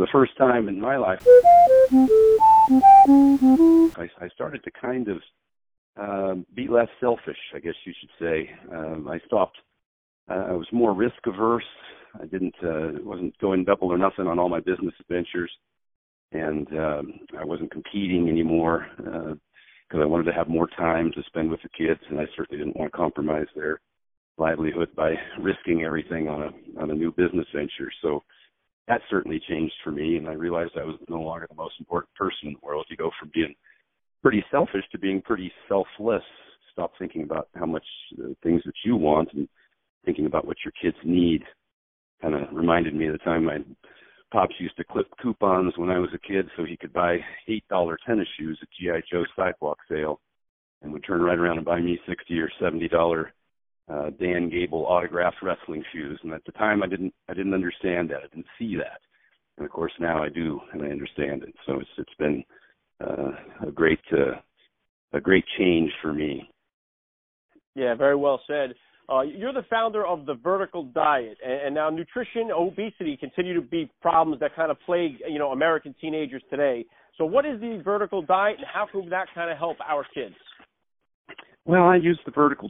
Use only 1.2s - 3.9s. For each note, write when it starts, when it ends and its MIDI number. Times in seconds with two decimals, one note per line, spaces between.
1.26 1.38 71
1.44 1.68 77
1.68 1.84 72
1.91 2.07 60
2.09 2.36 69
2.40 2.65 81
2.69 2.79 60
2.82 3.05 79
3.07 3.35 61
3.41 3.55 60
3.58 3.85 64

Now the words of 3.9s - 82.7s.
I, I started to kind of uh, be less selfish, I guess you should say. Um, I stopped. Uh, I was more risk averse. I didn't uh, wasn't going double or nothing on all my business adventures, and um, I wasn't competing anymore because uh, I wanted to have more time to spend with the kids, and I certainly didn't want to compromise their livelihood by risking everything on a on a new business venture. So that certainly changed for me, and I realized I was no longer the most important person in the world. You go from being pretty selfish to being pretty selfless. Stop thinking about how much the things that you want and thinking about what your kids need. Kind of reminded me of the time my Pops used to clip coupons when I was a kid so he could buy eight dollar tennis shoes at GI Joe sidewalk sale, and would turn right around and buy me sixty or seventy dollar uh, Dan Gable autographed wrestling shoes. And at the time, I didn't I didn't understand that. I didn't see that, and of course now I do and I understand it. So it's it's been uh, a great uh, a great change for me. Yeah, very well said. Uh, you're the founder of the Vertical Diet, and, and now nutrition, obesity continue to be problems that kind of plague you know American teenagers today. So, what is the Vertical Diet, and how can that kind of help our kids? Well, I use the Vertical